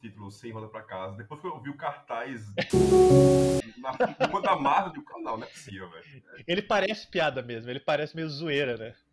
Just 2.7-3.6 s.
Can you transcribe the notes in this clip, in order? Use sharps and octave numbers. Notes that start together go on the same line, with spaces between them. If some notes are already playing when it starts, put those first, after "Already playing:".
C#2 F#4
F#4
C#3 C#4